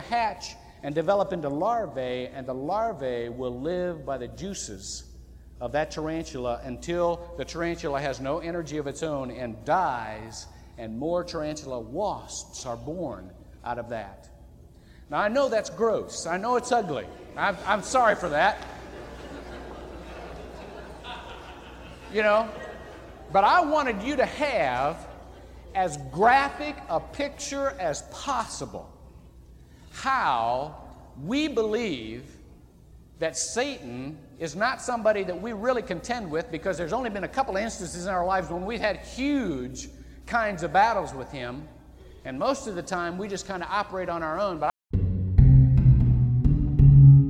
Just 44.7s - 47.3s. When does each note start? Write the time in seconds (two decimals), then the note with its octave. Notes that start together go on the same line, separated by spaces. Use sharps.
44.93 F#2
45.38 C3
45.77 B1
46.00 B2
46.44 D3
46.79 C#3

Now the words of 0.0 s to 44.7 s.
hatch and develop into larvae, and the larvae will live by the juices of that tarantula until the tarantula has no energy of its own and dies, and more tarantula wasps are born out of that. Now, I know that's gross. I know it's ugly. I'm, I'm sorry for that. You know? But I wanted you to have as graphic a picture as possible how we believe that Satan is not somebody that we really contend with because there's only been a couple of instances in our lives when we've had huge kinds of battles with him. And most of the time we just kind of operate on our own. But